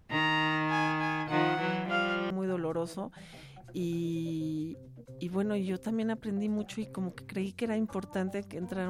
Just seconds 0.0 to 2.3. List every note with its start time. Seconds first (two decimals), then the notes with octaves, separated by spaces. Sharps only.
0.10 D#3 A#5
0.70 G#5
1.00 G#5
1.29 D#3 F3 F#5
1.59 E3 F#3
1.89 F3 G3 F5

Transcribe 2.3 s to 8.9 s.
muy doloroso y, y bueno yo también aprendí mucho y como que creí que era importante que entrara